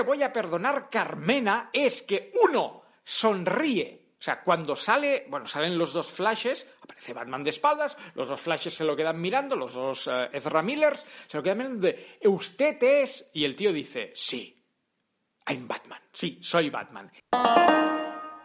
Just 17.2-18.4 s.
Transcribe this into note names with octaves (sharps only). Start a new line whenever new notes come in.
B3
A#3
F4
D#4